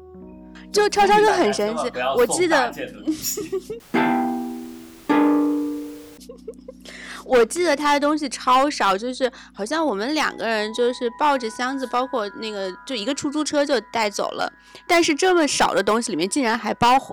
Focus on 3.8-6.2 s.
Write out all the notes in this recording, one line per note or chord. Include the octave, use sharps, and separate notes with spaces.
B3 E4 G4 F5 G5 A5
D4 G#4 A#4 B4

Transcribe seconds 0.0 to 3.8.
就超超就很神奇，我记得，